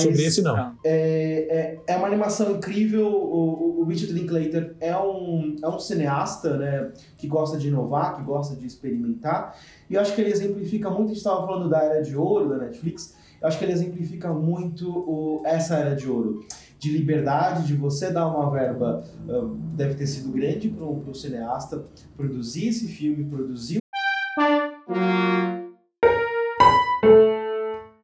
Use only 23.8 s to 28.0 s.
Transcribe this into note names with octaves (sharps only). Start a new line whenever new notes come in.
G5
D4
F#3 A#3 F4
A#4
B5
A3